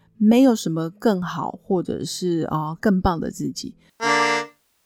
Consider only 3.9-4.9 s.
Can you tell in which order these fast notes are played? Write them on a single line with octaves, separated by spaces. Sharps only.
A#3 D3 D4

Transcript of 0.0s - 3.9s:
没有什么更好，或者是啊更棒的自己。